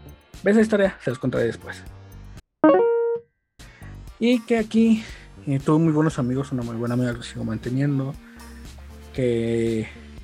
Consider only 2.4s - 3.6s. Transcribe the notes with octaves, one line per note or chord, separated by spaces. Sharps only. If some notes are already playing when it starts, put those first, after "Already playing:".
D#4
C#5
F#4
A#4